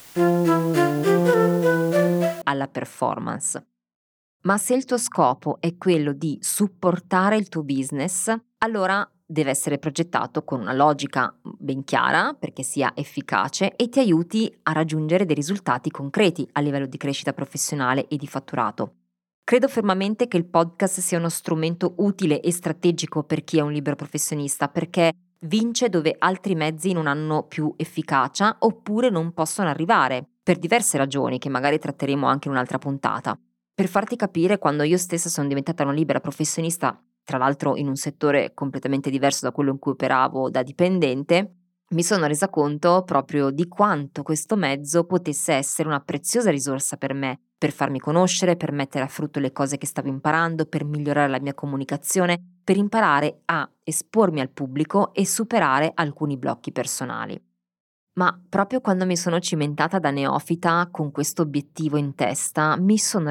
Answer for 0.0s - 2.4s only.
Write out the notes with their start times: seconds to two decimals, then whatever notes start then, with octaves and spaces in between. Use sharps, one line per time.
0.16 F3 F4
0.45 E3 E4
0.75 D3 F4
1.04 F3 G4
1.26 B4
1.33 F3 A4
1.63 E3 B4
1.92 F3 D5
2.21 E5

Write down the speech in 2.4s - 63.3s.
alla performance. Ma se il tuo scopo è quello di supportare il tuo business, allora deve essere progettato con una logica ben chiara perché sia efficace e ti aiuti a raggiungere dei risultati concreti a livello di crescita professionale e di fatturato. Credo fermamente che il podcast sia uno strumento utile e strategico per chi è un libero professionista perché vince dove altri mezzi non hanno più efficacia oppure non possono arrivare, per diverse ragioni che magari tratteremo anche in un'altra puntata. Per farti capire, quando io stessa sono diventata una libera professionista, tra l'altro in un settore completamente diverso da quello in cui operavo da dipendente, mi sono resa conto proprio di quanto questo mezzo potesse essere una preziosa risorsa per me, per farmi conoscere, per mettere a frutto le cose che stavo imparando, per migliorare la mia comunicazione, per imparare a espormi al pubblico e superare alcuni blocchi personali. Ma proprio quando mi sono cimentata da neofita con questo obiettivo in testa, mi sono